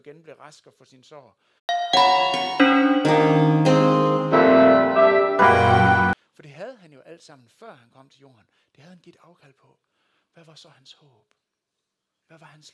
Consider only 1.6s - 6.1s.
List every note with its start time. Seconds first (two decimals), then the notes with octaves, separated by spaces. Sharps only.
1.69 F5
1.93 C#5 F#5 A#5 B5
2.34 C#6
2.60 C#4 D4 C5
3.05 D#3 A#3
3.65 G#3 C4
4.32 F2 A#2 G3 A3 E5
4.96 G2 D4 G4 E5
5.39 F#2 A#2 G3 G#3 A#3 F#4 B4 G5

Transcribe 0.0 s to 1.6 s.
igen blive rask og få sin sår.